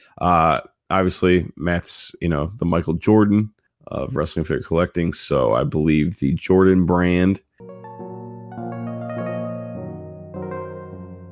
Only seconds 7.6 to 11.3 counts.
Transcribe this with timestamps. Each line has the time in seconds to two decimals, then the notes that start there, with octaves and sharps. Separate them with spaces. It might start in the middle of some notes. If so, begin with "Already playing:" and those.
Already playing: A#2 F#3 A#4
7.69 C#5
7.84 A5
7.99 A#2 F#3
8.52 F#5
8.57 A#2 F3 F5
8.72 C#5
8.87 D#5
9.01 F5
9.10 D#5
9.17 A#2 F3 C#5
9.27 D#5
9.75 F#2 D#3 F#3
10.34 F#2 D#3 F#3 C5
10.42 A#4
10.51 C5
10.93 F#2 F3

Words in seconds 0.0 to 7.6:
Uh, obviously, Matt's you know the Michael Jordan of wrestling figure collecting, so I believe the Jordan brand,